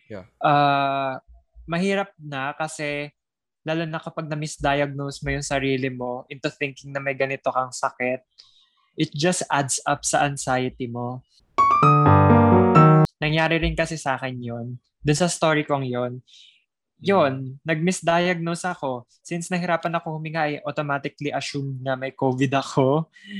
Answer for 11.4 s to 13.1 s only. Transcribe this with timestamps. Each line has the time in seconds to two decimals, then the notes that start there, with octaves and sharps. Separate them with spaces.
11.58 C#6
11.71 D6
11.82 D3 D#6
12.06 G2
12.30 A#3
12.52 F#3
12.75 D#3 E6